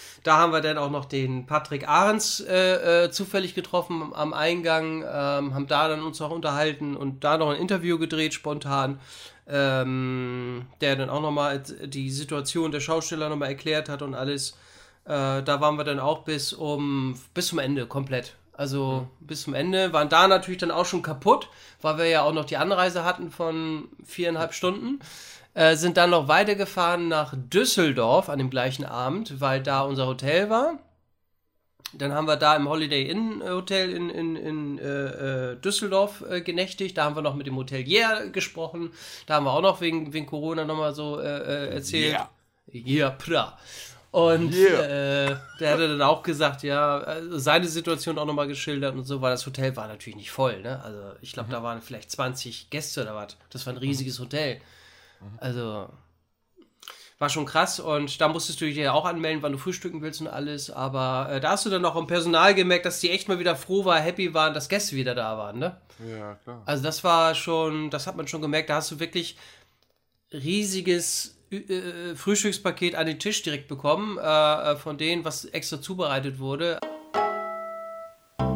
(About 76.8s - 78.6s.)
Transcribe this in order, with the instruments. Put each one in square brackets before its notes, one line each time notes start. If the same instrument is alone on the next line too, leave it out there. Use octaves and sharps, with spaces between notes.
[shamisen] D#4
[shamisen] G#3 F#4 G#5 [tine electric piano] E5
[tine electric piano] C2 [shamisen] A3 C4 B5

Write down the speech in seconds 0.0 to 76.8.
haben wir dann auch noch den Patrick Ahrens äh, äh, zufällig getroffen am, Eingang, ähm, haben da dann uns auch unterhalten und da noch ein Interview gedreht spontan, ähm, der dann auch nochmal die Situation der Schausteller nochmal erklärt hat und alles. Äh, da waren wir dann auch bis um bis zum Ende komplett. Also mhm. bis zum Ende waren da natürlich dann auch schon kaputt, weil wir ja auch noch die Anreise hatten von viereinhalb Stunden. Äh, sind dann noch weitergefahren nach Düsseldorf an dem gleichen Abend, weil da unser Hotel war. Dann haben wir da im Holiday Inn äh, Hotel in, in, in äh, äh, Düsseldorf äh, genächtigt. Da haben wir noch mit dem Hotelier gesprochen. Da haben wir auch noch wegen, wegen Corona nochmal so äh, äh, erzählt. Ja, yeah. yeah, pra. Und yeah. äh, der hatte dann auch gesagt, ja, also seine Situation auch nochmal geschildert und so, weil das Hotel war natürlich nicht voll, ne? Also ich glaube, mhm. da waren vielleicht 20 Gäste oder was. Das war ein riesiges Hotel. Also war schon krass und da musstest du dich ja auch anmelden, wann du frühstücken willst und alles. Aber äh, da hast du dann auch im Personal gemerkt, dass die echt mal wieder froh war, happy waren, dass Gäste wieder da waren, ne? Ja, klar. Also das war schon, das hat man schon gemerkt, da hast du wirklich riesiges äh, Frühstückspaket an den Tisch direkt bekommen, äh, äh, von denen, was extra zubereitet wurde.